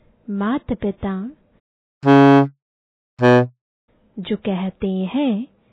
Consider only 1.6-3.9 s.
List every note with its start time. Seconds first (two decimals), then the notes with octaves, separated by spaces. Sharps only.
2.06 C#3
3.22 B2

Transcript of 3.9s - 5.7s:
जो कहते हैं,